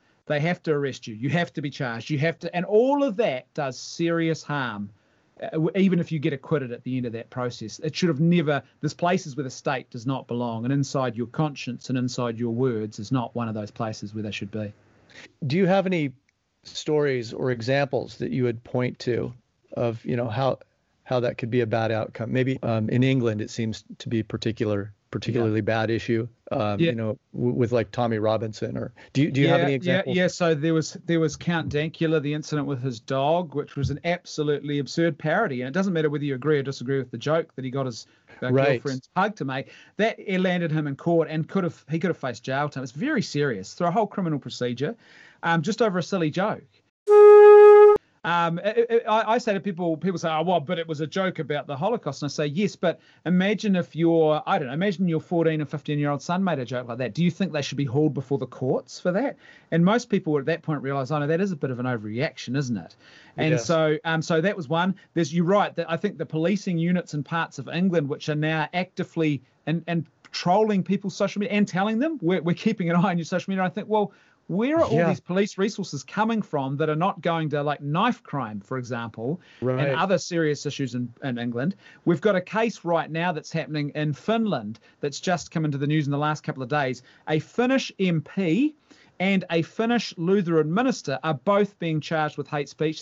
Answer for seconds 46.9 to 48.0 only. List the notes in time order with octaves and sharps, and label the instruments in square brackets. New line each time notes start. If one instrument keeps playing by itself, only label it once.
[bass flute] G#4